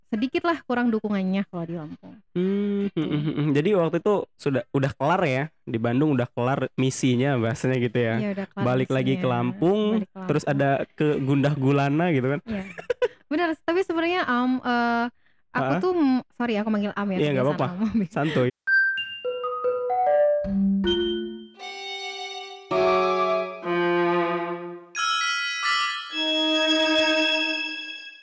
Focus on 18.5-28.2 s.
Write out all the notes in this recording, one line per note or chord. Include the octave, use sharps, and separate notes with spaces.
G6
F7
B4
D#6
B4
F#5
D5
G3
A3 F4 F#6 G7
G4 F#5
F#3 G#4 C#5 E5 D6
F3
E6 F6 G#6 D#7
F6 B6
D6 E6 F6 A6 B6 F#7
D#4 G#6 E7